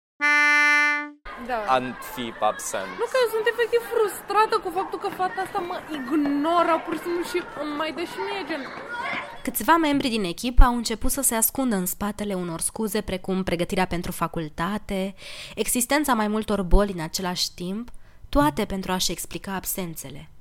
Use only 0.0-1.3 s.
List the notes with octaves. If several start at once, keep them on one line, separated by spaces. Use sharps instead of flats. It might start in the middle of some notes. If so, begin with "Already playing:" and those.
D4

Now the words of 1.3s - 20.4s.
Da. a fi absent. Nu că eu sunt efectiv frustrată cu faptul că fata asta mă ignoră pur și simplu și îmi mai dă și mie gen... Câțiva membri din echipă au început să se ascundă în spatele unor scuze precum pregătirea pentru facultate, existența mai multor boli în același timp, toate pentru a-și explica absențele.